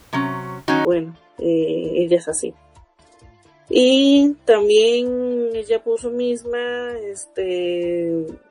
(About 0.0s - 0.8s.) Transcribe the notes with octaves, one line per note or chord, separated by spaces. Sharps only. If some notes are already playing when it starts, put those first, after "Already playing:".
C3 F#3 C#4
D#3 F#3 C#4 D#4 F#4